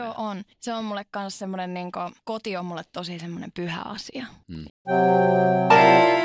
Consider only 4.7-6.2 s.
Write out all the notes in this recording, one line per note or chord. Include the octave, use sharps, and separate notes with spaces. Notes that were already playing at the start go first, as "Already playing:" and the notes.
C3 F#3 G5
E4 F4 A#4 D5 A5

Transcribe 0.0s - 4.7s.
Joo, on. Se on mulle myös semmoinen, niin koti on mulle tosi semmoinen pyhä asia mm.